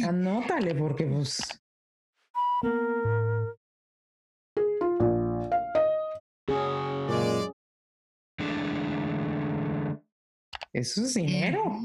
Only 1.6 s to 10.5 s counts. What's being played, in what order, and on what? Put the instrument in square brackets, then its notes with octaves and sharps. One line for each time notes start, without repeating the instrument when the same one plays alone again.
[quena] B5
[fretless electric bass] A#3 B3 [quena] A#4
[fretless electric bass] A2
[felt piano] G#4
F4
A#1
F5
D#5
[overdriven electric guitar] C#3 F#4 [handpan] C#4 G#4
[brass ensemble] F#2 G#3 D5 [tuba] A#2
[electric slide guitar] D3 E3 G#3 A3 D4